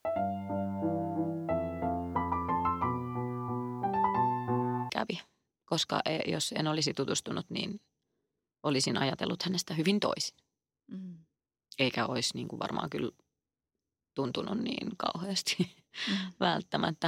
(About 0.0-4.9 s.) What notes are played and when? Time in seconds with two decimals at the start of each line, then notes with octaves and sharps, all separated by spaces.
0.05 E5
0.16 G2 F5
0.49 G2
0.82 E3
1.16 E3
1.49 F2 E5
1.82 F2 F5
2.15 F2 B5 D6
2.32 B5 D6
2.48 F2 A5 C6
2.65 C6 E6
2.81 B2 B5 D6
3.15 B2
3.48 B2
3.82 G3 G5
3.94 A5
4.04 B5
4.14 B2 A5 C6
4.48 B2